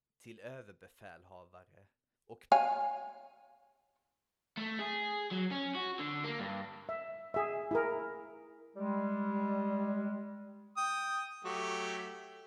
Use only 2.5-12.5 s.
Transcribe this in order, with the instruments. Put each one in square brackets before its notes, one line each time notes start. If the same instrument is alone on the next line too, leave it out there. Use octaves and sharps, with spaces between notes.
[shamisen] C#5 F5 G#5
[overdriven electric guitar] A3
G#4
F#3
C#4
F#4
D3
A#3
G2
[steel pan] E5
G#4 E5
E4 G#4 A#4
[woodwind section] G3 G#3
[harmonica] G5 D#6
F#3 A3 G4